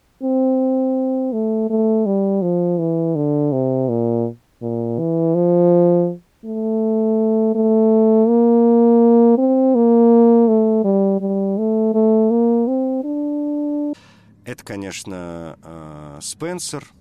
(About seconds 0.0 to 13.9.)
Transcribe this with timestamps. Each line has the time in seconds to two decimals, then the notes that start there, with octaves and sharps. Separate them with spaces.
0.23 C4
1.32 A3
1.70 A3
2.06 G3
2.42 F3
2.79 E3
3.16 D3
3.52 C3
3.89 A#2
4.62 A#2
4.99 E3
5.35 F3
6.45 A3
7.55 A3
8.28 A#3
9.38 C4
9.75 A#3
10.48 A3
10.84 G3
11.21 G3
11.58 A3
11.94 A3
12.31 A#3
12.68 C4
13.04 D4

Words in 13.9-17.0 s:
Это, конечно, Спенсер,